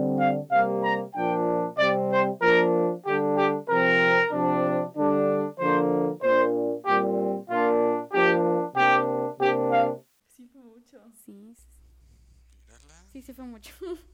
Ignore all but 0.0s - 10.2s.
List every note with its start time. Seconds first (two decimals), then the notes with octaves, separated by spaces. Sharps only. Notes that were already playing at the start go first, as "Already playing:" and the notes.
Already playing: D3 G3 C4
0.20 F5
0.52 C3 G3 A#3 F5
0.84 A#5
1.15 A#2 F3 D4 G5
1.78 C3 G3 C4 D5
2.11 C5
2.42 F3 A#3 D4 A#4
3.06 D3 G3 D4 G4
3.38 G4
3.69 C3 F3 C4 A#4
4.33 C3 F3 D4
4.96 D3 G3 D4
5.59 D3 F3 A#3 D4 C5
6.23 A#2 A#3 D4 C5
6.86 A#2 G3 C4 G4
7.50 A#2 A#3 D4 F4
8.13 F3 A#3 D4 G4
8.77 C3 A#3 D4 G4
9.40 C3 A#3 D4 G4
9.72 F5